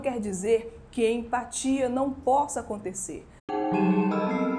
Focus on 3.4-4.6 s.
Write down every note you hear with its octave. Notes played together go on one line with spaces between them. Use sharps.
D#4 G#4 F#5 G5
F#3 G3 G4 A5 D#7 E7
G#4
A4 A#4 D#5 B5 E6 F6
B3 C4 E6 C7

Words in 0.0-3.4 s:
quer dizer que empatia não possa acontecer.